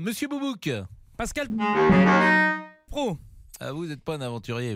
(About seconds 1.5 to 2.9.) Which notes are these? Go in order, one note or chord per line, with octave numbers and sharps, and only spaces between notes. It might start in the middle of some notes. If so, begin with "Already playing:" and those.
Already playing: A3
G#3
D#2
C#3 F#3
D#2
D#4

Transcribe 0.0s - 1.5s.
Monsieur Boubouk Pascal